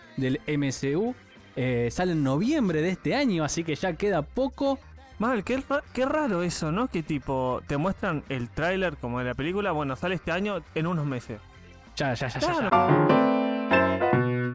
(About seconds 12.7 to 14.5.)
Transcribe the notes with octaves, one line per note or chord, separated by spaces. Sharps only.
G1 F#3 F#4 F5 A5 D6
D3 D#3 F3 C#4 G#4
A3 C4 B4 D5
F#2 E4 C5 A6 E7
F4 B4 D#5 F#5
B2